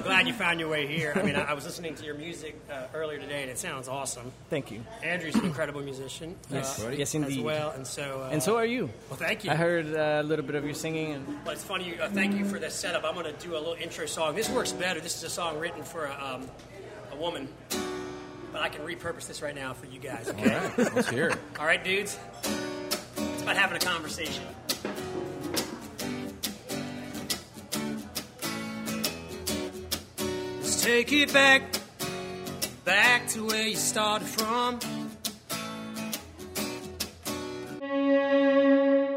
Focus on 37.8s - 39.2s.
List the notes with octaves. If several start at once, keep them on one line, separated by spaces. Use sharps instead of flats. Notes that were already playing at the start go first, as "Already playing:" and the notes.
Already playing: C#4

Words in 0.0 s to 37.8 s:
glad you found your way here. I mean, I, was listening to your music uh, earlier today, and it sounds awesome. Thank you. Andrew's an incredible musician. Yes, uh, yes, As indeed. well, and so. Uh, And so are you. Well, thank you. I heard uh, a little bit of your singing, and But it's funny. Uh, thank you for this setup. I'm going to do a little intro song. This works better. This is a song written for a, um, a woman, but I can repurpose this right now for you guys. Okay. right. Let's hear it. All right, dudes. It's about having a conversation. Take it back, back to where you started from. I'll